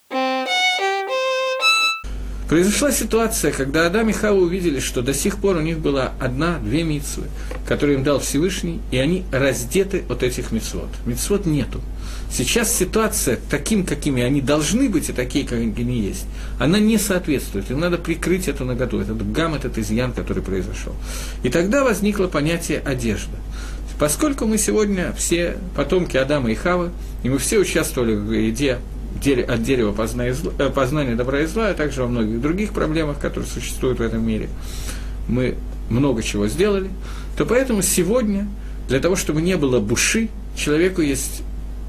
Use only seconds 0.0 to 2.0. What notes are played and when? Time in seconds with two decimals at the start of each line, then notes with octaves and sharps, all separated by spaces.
0.12 C4
0.48 F#5
0.81 G4
1.09 C5
1.62 E6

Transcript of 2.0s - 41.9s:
Произошла ситуация, когда Адам и Хава увидели, что до сих пор у них была одна-две митцвы, которые им дал Всевышний, и они раздеты от этих митцвот. Митцвот нету. Сейчас ситуация таким, какими они должны быть, и такие, как они есть, она не соответствует. Им надо прикрыть эту наготу, этот гам, этот изъян, который произошел. И тогда возникло понятие одежда. Поскольку мы сегодня все потомки Адама и Хавы, и мы все участвовали в еде от дерева познания, э, познания добра и зла, а также во многих других проблемах, которые существуют в этом мире, мы много чего сделали, то поэтому сегодня, для того, чтобы не было буши, человеку есть